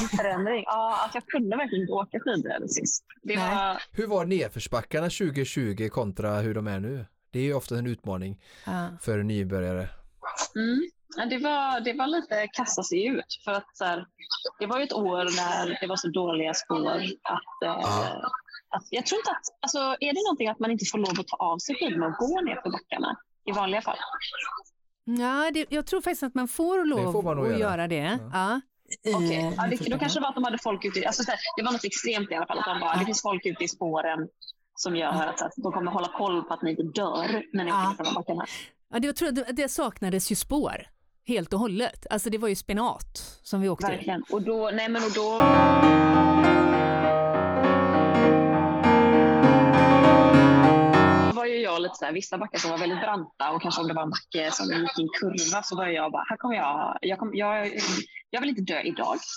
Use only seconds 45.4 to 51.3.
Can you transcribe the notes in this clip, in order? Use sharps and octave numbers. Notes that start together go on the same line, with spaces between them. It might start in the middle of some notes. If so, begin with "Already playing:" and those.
Already playing: F2 C3 D#3 C#4 D#4
F2
D#3 D#4
F2
D#4
F2 F4
D#3
D#3 D#4
F#2
C4
F#2 C#4
D#3
A#3
D#3 C4
F2
F2 A#3
D#3
C#3 C4
F2 C4
C#4
F2 D#4
C#3
D#3
F#2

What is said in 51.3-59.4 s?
var ju jag lite så här, vissa backar som var väldigt branta och kanske om det var en backe som gick i en kurva så var jag bara, här kommer jag, jag, kom, jag, jag vill inte dö idag